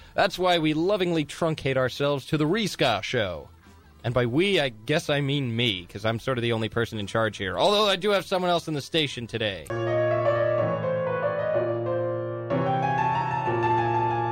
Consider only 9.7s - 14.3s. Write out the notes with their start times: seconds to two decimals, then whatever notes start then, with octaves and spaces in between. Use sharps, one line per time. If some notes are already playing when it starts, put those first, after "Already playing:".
Already playing: A#2 C#5
9.87 D#5
10.11 E5
10.25 D5
10.35 D#5
10.58 A2 E3 C#5
10.83 C5
11.07 B4
11.23 D5
11.39 D#5
11.54 A#2 D5
11.86 C5
12.50 C3 E3 C#5
12.66 G5
12.82 G#5
12.98 A5
13.15 A#5
13.31 A5
13.46 A#2 A5
13.63 A5
13.78 G#5
13.94 A5
14.10 G#5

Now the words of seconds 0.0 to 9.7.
That's why we lovingly truncate ourselves to the Resca Show. And by we, I guess I mean me, because I'm sort of the only person in charge here. Although I do have someone else in the station today.